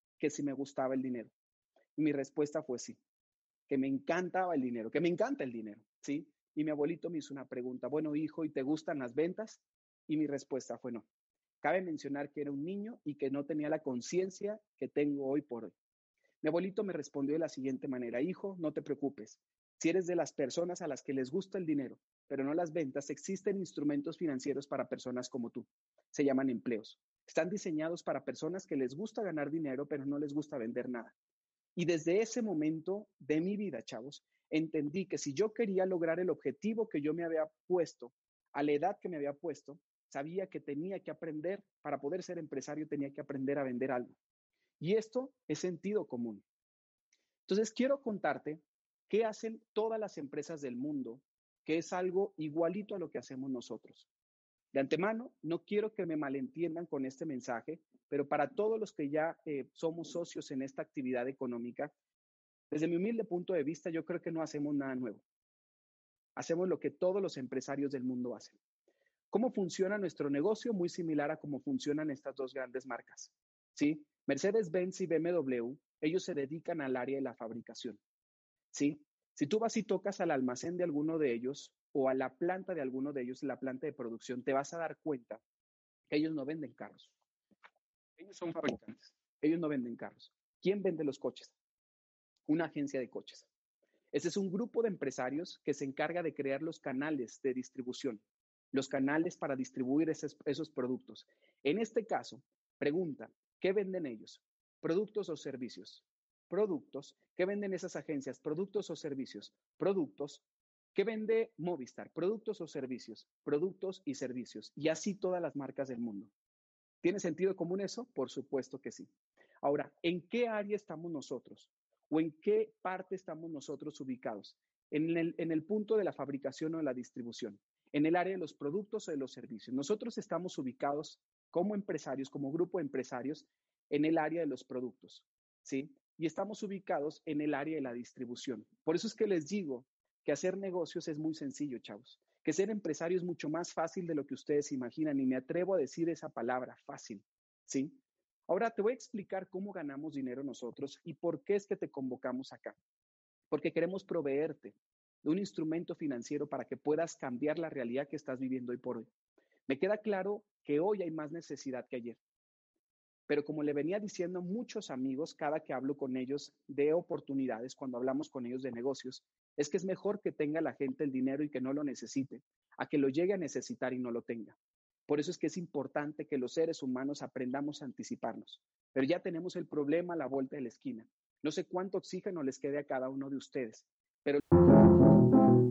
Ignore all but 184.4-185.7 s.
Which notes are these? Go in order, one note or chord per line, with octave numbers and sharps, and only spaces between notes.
F2
C3 E3 G#3 C#4
F2
C3 E3 G#3 C#4
B2
G#3 C4 E4
B2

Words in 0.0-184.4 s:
que si me gustaba el dinero. Y mi respuesta fue sí que me encantaba el dinero, que me encanta el dinero, ¿sí? Y mi abuelito me hizo una pregunta, bueno, hijo, ¿y te gustan las ventas? Y mi respuesta fue no. Cabe mencionar que era un niño y que no tenía la conciencia que tengo hoy por hoy. Mi abuelito me respondió de la siguiente manera, hijo, no te preocupes, Si eres de las personas a las que les gusta el dinero, pero no las ventas, existen instrumentos financieros para personas como tú. Se llaman empleos. Están diseñados para personas que les gusta ganar dinero, pero no les gusta vender nada. Y desde ese momento de mi vida, chavos, entendí que si yo quería lograr el objetivo que yo me había puesto, a la edad que me había puesto, sabía que tenía que aprender, para poder ser empresario, tenía que aprender a vender algo. Y esto es sentido común. Entonces, quiero contarte qué hacen todas las empresas del mundo, que es algo igualito a lo que hacemos nosotros. De antemano, no quiero que me malentiendan con este mensaje, pero para todos los que ya eh, somos socios en esta actividad económica, desde mi humilde punto de vista, yo creo que no hacemos nada nuevo. Hacemos lo que todos los empresarios del mundo hacen. ¿Cómo funciona nuestro negocio? Muy similar a cómo funcionan estas dos grandes marcas. ¿sí? Mercedes-Benz y BMW, ellos se dedican al área de la fabricación. ¿sí? Si tú vas y tocas al almacén de alguno de ellos o a la planta de alguno de ellos, la planta de producción, te vas a dar cuenta que ellos no venden carros. Ellos son fabricantes. Ellos no venden carros. ¿Quién vende los coches? Una agencia de coches. Ese es un grupo de empresarios que se encarga de crear los canales de distribución los canales para distribuir esos, productos. En este caso, pregunta, ¿qué venden ellos? ¿Productos o servicios? Productos. ¿Qué venden esas agencias? ¿Productos o servicios? Productos. ¿Qué vende Movistar? ¿Productos o servicios? Productos y servicios. Y así todas las marcas del mundo. ¿Tiene sentido común eso? Por supuesto que sí. Ahora, ¿en qué área estamos nosotros? ¿O en qué parte estamos nosotros ubicados? En el, en el punto de la fabricación o de la distribución en el área de los productos o de los servicios. Nosotros estamos ubicados como empresarios, como grupo de empresarios, en el área de los productos, ¿sí? Y estamos ubicados en el área de la distribución. Por eso es que les digo que hacer negocios es muy sencillo, chavos. Que ser empresario es mucho más fácil de lo que ustedes imaginan y me atrevo a decir esa palabra, fácil, ¿sí? Ahora te voy a explicar cómo ganamos dinero nosotros y por qué es que te convocamos acá. Porque queremos proveerte de un instrumento financiero para que puedas cambiar la realidad que estás viviendo hoy por hoy. Me queda claro que hoy hay más necesidad que ayer. Pero como le venía diciendo muchos amigos cada que hablo con ellos de oportunidades, cuando hablamos con ellos de negocios, es que es mejor que tenga la gente el dinero y que no lo necesite, a que lo llegue a necesitar y no lo tenga. Por eso es que es importante que los seres humanos aprendamos a anticiparnos. Pero ya tenemos el problema a la vuelta de la esquina. No sé cuánto oxígeno les quede a cada uno de ustedes, pero